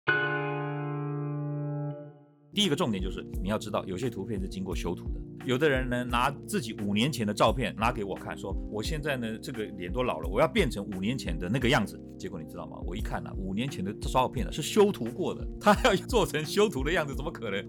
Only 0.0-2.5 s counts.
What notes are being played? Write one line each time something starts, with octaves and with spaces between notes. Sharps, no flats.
D3 F4 G#4 F#6